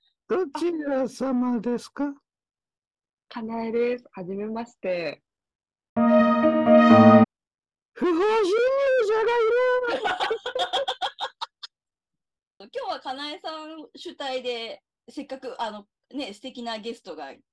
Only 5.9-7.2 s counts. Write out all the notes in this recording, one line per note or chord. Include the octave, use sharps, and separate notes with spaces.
A#3 D#5
A#3
D#4
A#3 D#5
A2